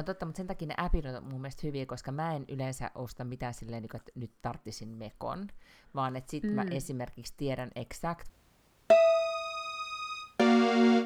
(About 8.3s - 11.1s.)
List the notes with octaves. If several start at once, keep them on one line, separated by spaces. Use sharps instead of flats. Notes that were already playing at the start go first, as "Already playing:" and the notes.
E5 D#6
A#3 F#4 D5 F5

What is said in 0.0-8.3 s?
on totta, mutta sen takia ne appit on mun mielestä hyviä, koska mä en yleensä osta mitään silleen, niin että nyt tarttisin mekon, vaan että sitten mm. mä esimerkiksi tiedän exact